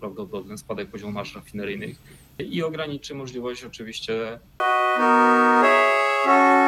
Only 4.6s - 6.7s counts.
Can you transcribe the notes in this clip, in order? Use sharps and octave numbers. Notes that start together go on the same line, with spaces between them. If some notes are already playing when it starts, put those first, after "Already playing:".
Already playing: F#4 B4 D#5
B3 D#4 F#4 A#4
G#4 C#5 E5
C#4 F#4 A4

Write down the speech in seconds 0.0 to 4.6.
prawdopodobny spadek poziomu marsz rafineryjnych i ograniczy możliwość oczywiście